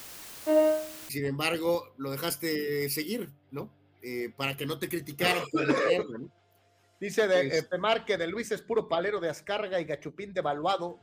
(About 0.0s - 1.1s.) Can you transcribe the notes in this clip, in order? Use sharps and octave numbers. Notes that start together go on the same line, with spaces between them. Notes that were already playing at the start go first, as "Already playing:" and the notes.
D#4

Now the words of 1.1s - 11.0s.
sin embargo lo dejaste seguir, ¿no? Eh, para que no te criticaran Dice de eh, Pemar que de Luis es puro palero de Ascarga y gachupín devaluado